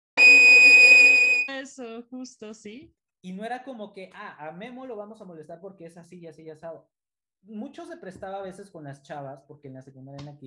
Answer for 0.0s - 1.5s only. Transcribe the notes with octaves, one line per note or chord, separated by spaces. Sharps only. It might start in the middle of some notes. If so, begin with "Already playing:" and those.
D#7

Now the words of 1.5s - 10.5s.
eso, justo, sí. Y no era como que, ah, a Memo lo vamos a molestar porque es así y así y asado. Mucho se prestaba a veces con las chavas, porque en la secundaria en la que